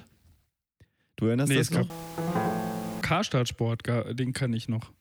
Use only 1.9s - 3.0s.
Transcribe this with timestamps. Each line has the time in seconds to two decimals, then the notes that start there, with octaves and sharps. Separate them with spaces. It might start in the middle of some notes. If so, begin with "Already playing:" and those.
Already playing: E3
2.18 E3
2.27 F3
2.35 A2
2.46 A2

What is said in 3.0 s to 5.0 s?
Karstadt Sport, den kann ich noch.